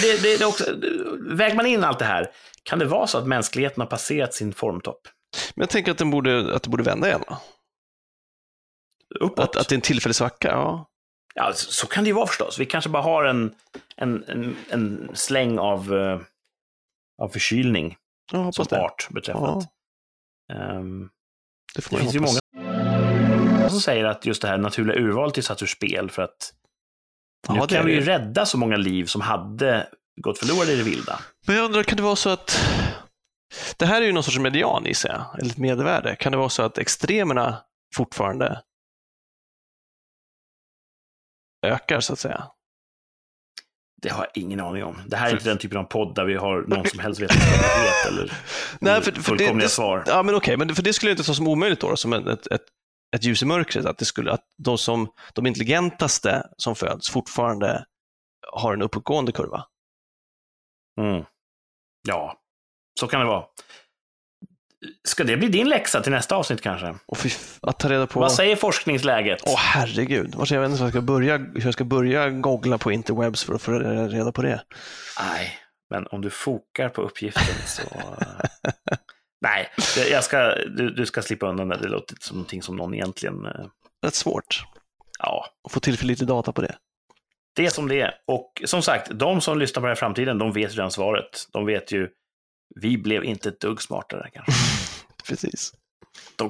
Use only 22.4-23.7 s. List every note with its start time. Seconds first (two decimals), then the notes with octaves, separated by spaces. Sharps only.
22.52 A#2 F#3 A3 C4 E5
23.03 C#5